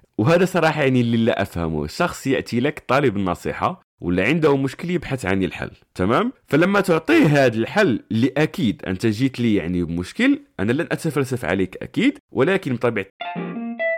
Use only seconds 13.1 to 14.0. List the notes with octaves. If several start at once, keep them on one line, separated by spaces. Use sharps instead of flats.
F5 A5
F3 G#3 A#3 C#4 G4
A#3
E5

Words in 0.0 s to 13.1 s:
وهذا صراحة يعني اللي لا أفهمه. شخص يأتي لك طالب النصيحة ولا عنده مشكل يبحث عن الحل تمام؟ فلما تعطيه هذا الحل اللي أكيد أنت جيت لي يعني بمشكل أنا لن أتفلسف عليك أكيد ولكن بطبيعة